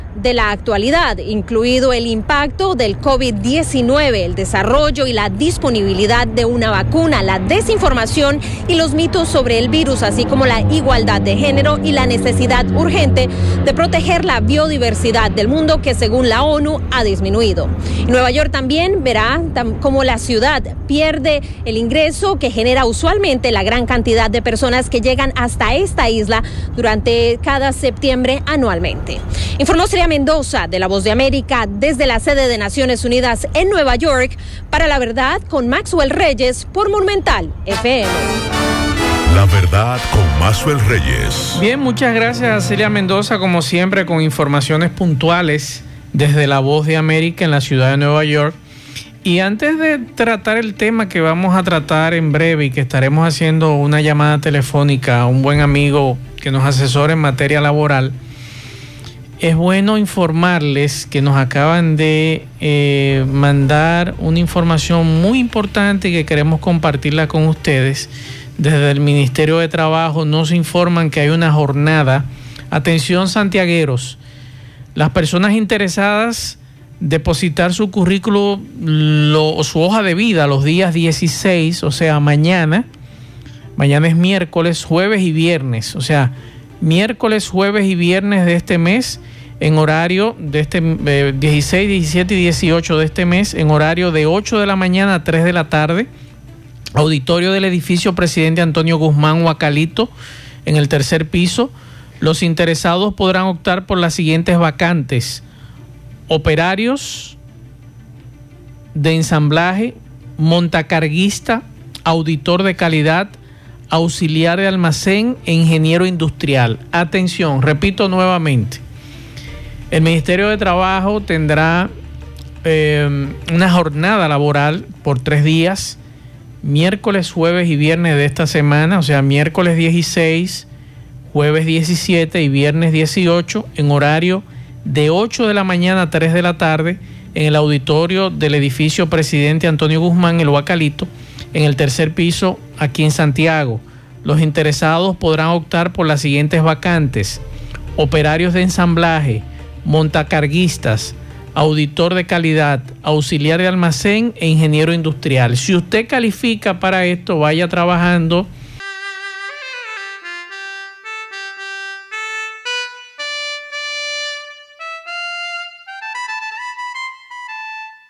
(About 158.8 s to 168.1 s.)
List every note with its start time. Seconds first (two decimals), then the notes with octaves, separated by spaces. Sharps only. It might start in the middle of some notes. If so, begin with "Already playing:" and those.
Already playing: G4
159.51 D5
159.62 C5
159.74 B4
159.85 A4
159.97 G4
160.23 F4
160.51 G4
161.05 A4
161.32 G4
161.58 G4
162.12 A4
162.66 B4
163.19 D5
163.72 D5
164.80 E5
165.07 F5
165.88 G5
166.02 A5
166.15 B5
166.28 A5
166.41 A5
166.52 A5
166.59 B5
166.78 B5
166.95 C6
167.31 B5
167.48 A5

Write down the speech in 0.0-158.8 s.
de la actualidad, incluido el impacto del COVID-19, el desarrollo y la disponibilidad de una vacuna, la desinformación y los mitos sobre el virus, así como la igualdad de género y la necesidad urgente de proteger la biodiversidad del mundo que según la ONU ha disminuido. Nueva York también verá cómo la ciudad pierde el ingreso que genera usualmente la gran cantidad de personas que llegan hasta esta isla durante cada septiembre anualmente. Informó Mendoza de La Voz de América desde la sede de Naciones Unidas en Nueva York para La Verdad con Maxwell Reyes por Monumental FM. La verdad con Maxwell Reyes. Bien, muchas gracias Celia Mendoza como siempre con informaciones puntuales desde La Voz de América en la ciudad de Nueva York. Y antes de tratar el tema que vamos a tratar en breve y que estaremos haciendo una llamada telefónica a un buen amigo que nos asesora en materia laboral, es bueno informarles que nos acaban de eh, mandar una información muy importante que queremos compartirla con ustedes. Desde el Ministerio de Trabajo nos informan que hay una jornada. Atención santiagueros, las personas interesadas depositar su currículo o su hoja de vida los días 16, o sea, mañana. Mañana es miércoles, jueves y viernes, o sea, miércoles, jueves y viernes de este mes en horario de este 16, 17 y 18 de este mes, en horario de 8 de la mañana a 3 de la tarde, auditorio del edificio Presidente Antonio Guzmán Huacalito, en el tercer piso. Los interesados podrán optar por las siguientes vacantes. Operarios de ensamblaje, montacarguista, auditor de calidad, auxiliar de almacén e ingeniero industrial. Atención, repito nuevamente el Ministerio de Trabajo tendrá em, una jornada laboral por tres días, miércoles, jueves y viernes de esta semana, o sea, miércoles 16, jueves 17 y viernes 18, en horario de 8 de la mañana a 3 de la tarde, en el auditorio del edificio Presidente Antonio Guzmán, el Huacalito, en el tercer piso, aquí en Santiago. Los interesados podrán optar por las siguientes vacantes. Operarios de ensamblaje, montacarguistas, auditor de calidad, auxiliar de almacén e ingeniero industrial. Si usted califica para esto, vaya trabajando